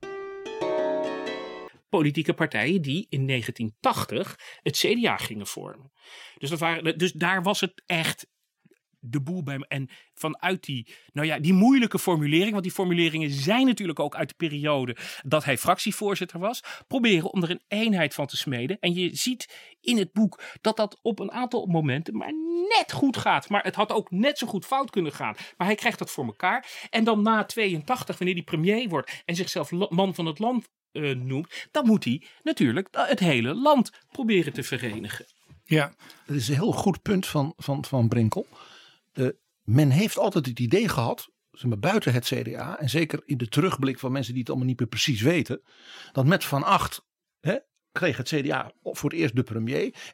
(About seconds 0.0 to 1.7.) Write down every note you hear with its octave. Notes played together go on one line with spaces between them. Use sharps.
G4
A4 G#5
F#3 D#4 C#6
C#4
A4 C#5 D#5
C5 E5 B5 C#6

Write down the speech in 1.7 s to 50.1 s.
politieke partijen die in 1980 het CDA gingen vormen. Dus, dat waren, dus daar was het echt de boel bij me. En vanuit die, nou ja, die moeilijke formulering, want die formuleringen zijn natuurlijk ook uit de periode dat hij fractievoorzitter was, proberen om er een eenheid van te smeden. En je ziet in het boek dat dat op een aantal momenten maar net goed gaat. Maar het had ook net zo goed fout kunnen gaan. Maar hij krijgt dat voor elkaar. En dan na 82, wanneer hij premier wordt en zichzelf man van het land eh, noemt, dan moet hij natuurlijk het hele land proberen te verenigen. Ja, Dat is een heel goed punt van, van, van Brinkel. Eh, men heeft altijd het idee gehad, zeg maar, buiten het CDA, en zeker in de terugblik van mensen die het allemaal niet meer precies weten, dat met Van Acht hè, kreeg het CDA voor het eerst de premier.